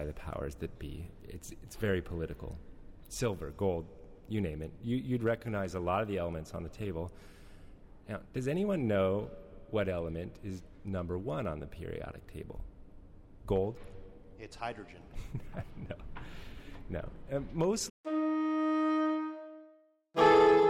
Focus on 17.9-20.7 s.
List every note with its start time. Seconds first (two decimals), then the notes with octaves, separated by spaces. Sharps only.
18.06 D#4
20.16 E3 G#4 A4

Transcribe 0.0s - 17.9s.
the powers that be. It's, it's very political. Silver, gold, you name it. You, you'd recognize a lot of the elements on the table. Now, does anyone know what element is number one on the periodic table? Gold? It's hydrogen. no. No. Uh, most